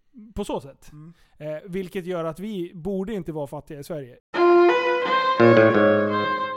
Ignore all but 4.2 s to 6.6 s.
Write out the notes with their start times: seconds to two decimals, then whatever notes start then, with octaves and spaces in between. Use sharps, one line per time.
4.34 F4
4.69 B4
5.04 C5
5.40 A#2 C#5
5.57 A2
5.74 G#2 C#5
6.09 C5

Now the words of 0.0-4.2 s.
på så sätt. Mm. Eh, vilket gör att vi borde inte vara fattiga i Sverige.